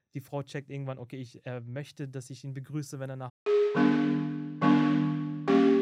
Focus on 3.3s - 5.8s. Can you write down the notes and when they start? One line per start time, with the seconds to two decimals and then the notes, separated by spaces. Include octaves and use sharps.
3.46 G#4
3.75 D#3 G3 B3 D4
4.61 D#3 G3 B3 D4
5.48 G3 A#3 C#4 G4